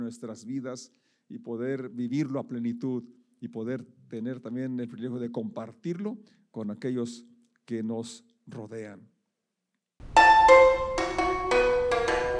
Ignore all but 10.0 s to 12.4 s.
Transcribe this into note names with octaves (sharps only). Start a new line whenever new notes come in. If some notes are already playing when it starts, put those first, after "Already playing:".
A5
C5
F#4
F#4
B3
A#3
B2